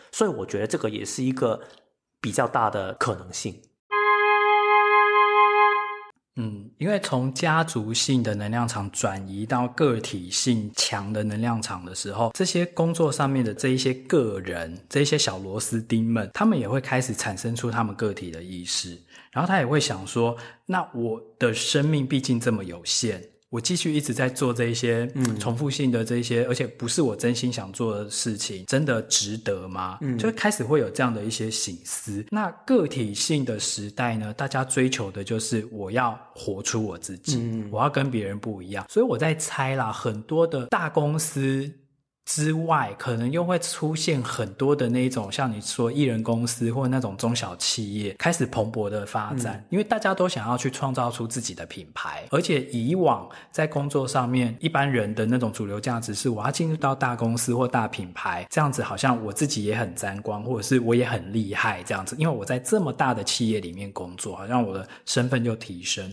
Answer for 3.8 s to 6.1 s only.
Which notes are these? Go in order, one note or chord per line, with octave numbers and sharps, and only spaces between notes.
G#4 G#5 C6